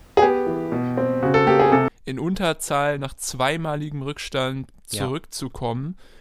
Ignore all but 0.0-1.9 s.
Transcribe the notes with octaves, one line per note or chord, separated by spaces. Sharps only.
G#4
B3 G4
E3
B2
C4
C#3 F#4
A4
A#3 G4
G#4
C3 A4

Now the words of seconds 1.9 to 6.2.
in Unterzahl nach zweimaligem Rückstand zurückzukommen ja